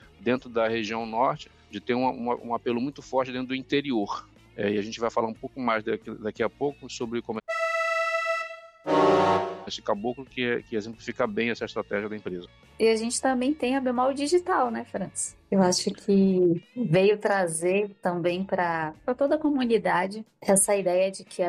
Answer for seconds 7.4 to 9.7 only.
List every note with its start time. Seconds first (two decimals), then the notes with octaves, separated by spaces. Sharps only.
7.49 E5
8.87 G2 D#3 F#3